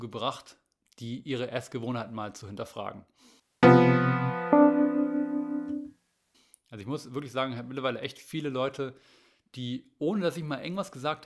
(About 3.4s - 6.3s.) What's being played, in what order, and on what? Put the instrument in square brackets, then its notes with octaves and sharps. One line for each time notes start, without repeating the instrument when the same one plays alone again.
[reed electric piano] C3 [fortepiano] F3 B3
[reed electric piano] C4 D4